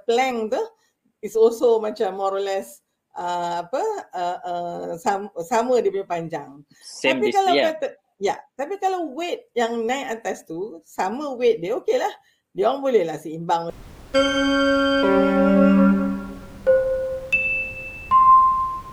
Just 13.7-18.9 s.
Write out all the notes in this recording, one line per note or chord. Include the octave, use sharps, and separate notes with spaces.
C#4 G6
G3
C5
E7
C6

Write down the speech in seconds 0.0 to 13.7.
plank tu is also macam more or less uh, apa uh, uh, sama, sama dia punya panjang. Same tapi kalau yeah. kata ya, tapi kalau weight yang naik atas tu sama weight dia okey lah. Dia orang boleh lah seimbang